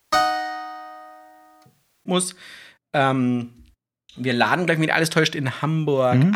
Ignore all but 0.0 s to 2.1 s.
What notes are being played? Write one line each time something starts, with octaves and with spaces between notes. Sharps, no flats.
D#4 D#5 F#5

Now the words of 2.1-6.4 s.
muss. Ähm, wir laden gleich, wenn alles täuscht, in Hamburg mhm.